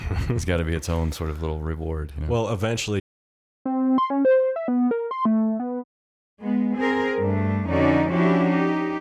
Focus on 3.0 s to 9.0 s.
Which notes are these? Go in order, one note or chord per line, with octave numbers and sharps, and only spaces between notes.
C4
C6
C#4
C5
E5
B3
A#4
C6
A3
B3
G#3 B3
C4 G#4 A#4
G2 A3 D4
F2 D3 C#4 D#4 F#4 D5
F3 C#4 D4 E4 F#4 G4
D#4 G4